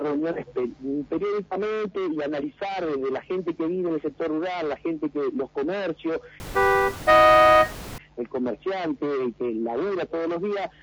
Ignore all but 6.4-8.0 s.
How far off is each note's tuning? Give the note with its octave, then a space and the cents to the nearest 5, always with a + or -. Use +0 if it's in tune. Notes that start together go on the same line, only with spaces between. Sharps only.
G4 +0 B4 +0
E4 +0 D#5 +0 F#5 +0